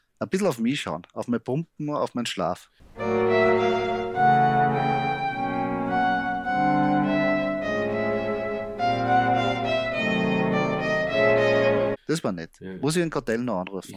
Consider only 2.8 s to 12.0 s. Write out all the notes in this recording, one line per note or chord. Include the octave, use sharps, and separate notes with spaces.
A2 F#3 A#3 D5
E5
F5
C#3 E3 A3 F#5
G5
B2 F#3 A#3 C#4
F#5
D3 G3 C4 F#5
E5
A2 F3 G#3 C#4 D#5
E5
A#2 G3 C4 F5
F#5
F5
E5
C3 D#3 F#3 A3 D#5
D5
D#5
A#2 F3 G#3 C#4 E5
D#5